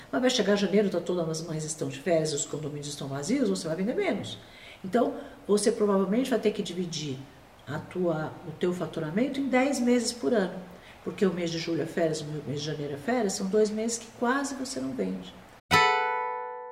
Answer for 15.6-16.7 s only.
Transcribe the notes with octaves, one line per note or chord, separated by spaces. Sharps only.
A4 B4 F#5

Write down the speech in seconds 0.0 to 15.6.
Mas vai chegar janeiro, tá todas as mães estão de férias, os condomínios estão vazios, você vai vender menos. Então você provavelmente vai ter que dividir a tua, o teu faturamento em 10 meses por ano porque o mês de julho é férias, o mês de janeiro é férias, são dois meses que quase você não vende.